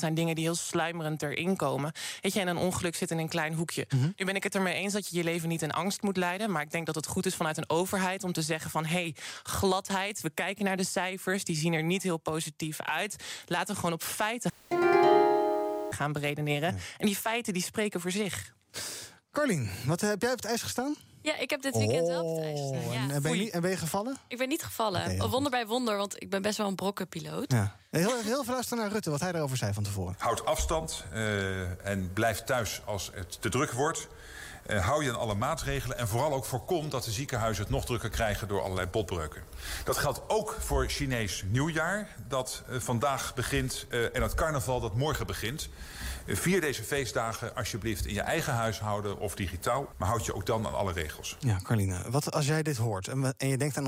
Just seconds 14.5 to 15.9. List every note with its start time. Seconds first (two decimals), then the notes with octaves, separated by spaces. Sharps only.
14.71 F4
14.82 G4
14.92 G#4
15.03 D#4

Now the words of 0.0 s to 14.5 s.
zijn dingen die heel sluimerend erin komen. Weet je, en een ongeluk zit in een klein hoekje. -hmm. Nu ben ik het ermee eens dat je je leven niet in angst moet leiden. Maar ik denk dat het goed is vanuit een overheid om te zeggen van... hé, hey, gladheid, we kijken naar de cijfers, die zien er niet heel positief uit. Laten we gewoon op feiten